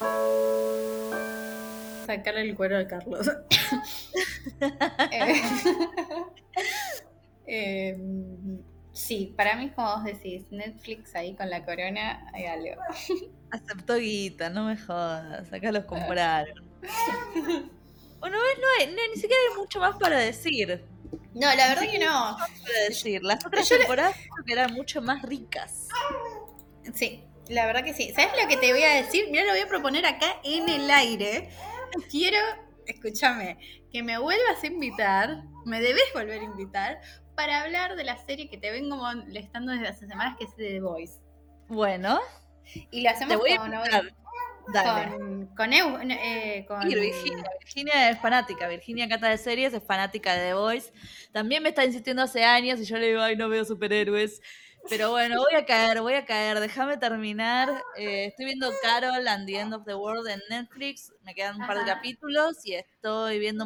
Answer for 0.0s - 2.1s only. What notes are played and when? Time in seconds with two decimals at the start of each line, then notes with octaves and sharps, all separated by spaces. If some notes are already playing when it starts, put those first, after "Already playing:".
0.01 A3 E4 C#5
1.12 D5 G5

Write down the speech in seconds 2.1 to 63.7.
sacarle el cuero a Carlos. Eh, em, sí, para mí, como vos decís, Netflix ahí con la corona, hay algo. Aceptó guita, no me jodas. Acá los compraron. Bueno, no hay, no, ni siquiera hay mucho más para decir. No, la verdad que no. Para decir. Las otras temporadas eran mucho más ricas. Sí, la verdad que sí. ¿Sabes lo que te voy a decir? Mira, lo voy a proponer acá en el aire. Quiero, escúchame, que me vuelvas a invitar, me debes volver a invitar, para hablar de la serie que te vengo molestando desde hace semanas, que es The Voice. Bueno. Y lo hacemos te con, con, eh, Virginia. Virginia es fanática. Virginia Cata de series es fanática de The Voice. También me está insistiendo hace años y yo le digo, ay, no veo superhéroes. Pero bueno, voy a caer, voy a caer. Déjame terminar. Eh, estoy viendo Carol and the End of the World en Netflix. Me quedan un par de capítulos y estoy viendo